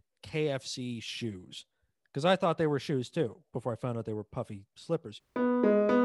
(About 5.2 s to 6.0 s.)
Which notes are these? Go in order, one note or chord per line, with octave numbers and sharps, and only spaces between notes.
B3
G#3
B3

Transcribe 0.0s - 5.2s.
KFC shoes because I thought they were shoes too before I found out they were puffy slippers